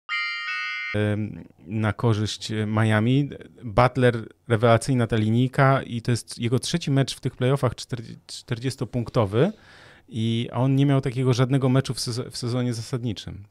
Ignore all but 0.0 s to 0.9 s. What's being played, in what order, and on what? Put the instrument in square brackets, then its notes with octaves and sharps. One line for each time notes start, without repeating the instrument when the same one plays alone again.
[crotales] D#6 F6 A#6 C7 D7 F#7
F#6 C#7 E7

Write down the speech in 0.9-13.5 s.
na korzyść Miami. Butler, rewelacyjna ta linijka i to jest jego trzeci mecz w tych playoffach 40-punktowy i on nie miał takiego żadnego meczu w, w, sezonie zasadniczym.